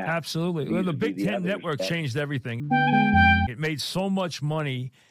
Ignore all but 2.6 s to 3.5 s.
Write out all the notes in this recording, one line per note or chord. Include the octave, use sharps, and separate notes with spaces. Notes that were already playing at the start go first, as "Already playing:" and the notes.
Already playing: D3
B3 G5
G#5
G#3 G5
F2 G5